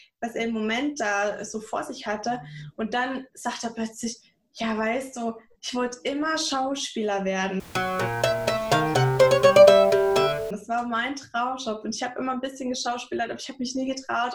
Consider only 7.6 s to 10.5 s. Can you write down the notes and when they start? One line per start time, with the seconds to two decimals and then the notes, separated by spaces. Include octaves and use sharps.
7.75 F#3
7.99 A#2
8.24 A#2 E5
8.47 A3 E5
8.72 D#3 F5
8.95 C3 F#5
9.19 C3 C5
9.31 C#5
9.43 G3 C#5
9.56 D5
9.67 G3 E5
9.92 G3
10.16 D3 E5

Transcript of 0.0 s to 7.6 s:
was er im Moment da so vor sich hatte. Und dann sagt er plötzlich, ja, weißt du, ich wollte immer Schauspieler werden.